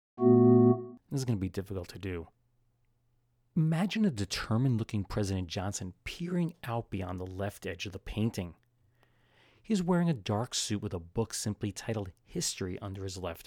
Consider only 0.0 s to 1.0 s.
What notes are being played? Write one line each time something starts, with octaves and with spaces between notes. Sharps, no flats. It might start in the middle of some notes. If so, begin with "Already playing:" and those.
A#2 A3 B3 F#4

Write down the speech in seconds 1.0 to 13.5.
This is going to be difficult to do. Imagine a determined looking President Johnson peering out beyond the left edge of the painting. He is wearing a dark suit with a book simply titled History under his left